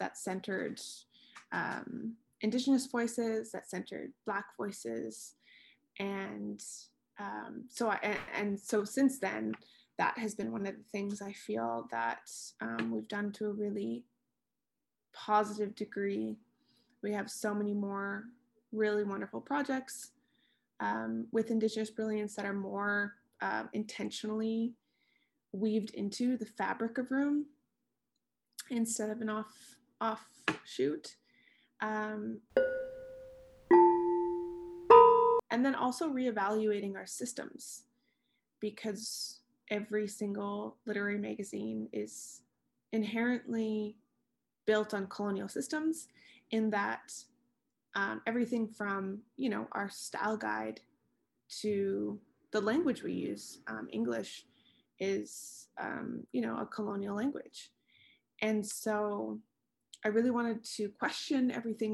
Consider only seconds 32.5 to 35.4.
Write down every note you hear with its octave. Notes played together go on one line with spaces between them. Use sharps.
C5
F4 A5
A4 A#4 A#5 B5 D#6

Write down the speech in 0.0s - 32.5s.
that centered um, indigenous voices that centered black voices. And um, so I, and, and, so since then that has been one of the things i feel that um, we've done to a really positive degree. We have so many more really wonderful projects um, with indigenous brilliance that are more uh, intentionally weaved into the fabric of room instead of an off offshoot um,